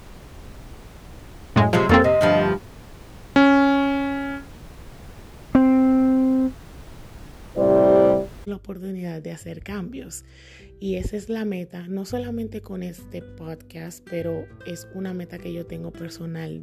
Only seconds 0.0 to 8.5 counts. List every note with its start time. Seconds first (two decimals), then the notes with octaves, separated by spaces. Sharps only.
1.56 F#2 A2 G#3
1.73 C3 F3 F#3 G#3
1.89 F2 A#3 C4 C#4 A4
2.04 C3 D#5
2.21 D2 G2 F3
3.36 C#4
5.55 C4
7.57 A2 C3 G3 E4 C5 D5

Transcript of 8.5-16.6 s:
la oportunidad de hacer cambios. Y esa es la meta, no solamente con este podcast, pero es una meta que yo tengo personal